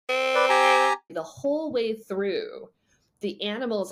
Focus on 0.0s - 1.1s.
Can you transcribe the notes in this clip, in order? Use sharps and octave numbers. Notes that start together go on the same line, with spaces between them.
C4
B4 D5
G4 G#5 A#5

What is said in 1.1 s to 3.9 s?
the whole way through the animals